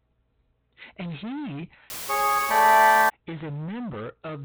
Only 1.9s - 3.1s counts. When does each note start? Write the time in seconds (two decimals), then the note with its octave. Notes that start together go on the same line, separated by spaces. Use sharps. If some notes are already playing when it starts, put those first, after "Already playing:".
2.09 G#4 C#5 C#6
2.50 A3 D5 G5 B5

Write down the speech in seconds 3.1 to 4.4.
is a member of